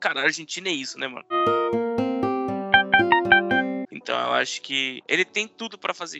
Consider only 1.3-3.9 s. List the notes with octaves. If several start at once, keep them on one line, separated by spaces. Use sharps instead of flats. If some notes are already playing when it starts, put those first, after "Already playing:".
Already playing: F4 D#5
A#4
A#3
C4
G4
G3
C4 G5
G5
F4
A#5
G3
G5
C4 G5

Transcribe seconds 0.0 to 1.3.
Cara, a Argentina é isso, né, mano?